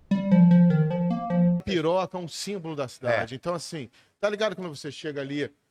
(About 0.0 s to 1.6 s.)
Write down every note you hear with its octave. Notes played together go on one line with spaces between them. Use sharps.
G3
F3
F3
D#3
F3
A#3
F3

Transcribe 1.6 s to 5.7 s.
a piroca é um símbolo da cidade. Então, assim, tá ligado quando você chega ali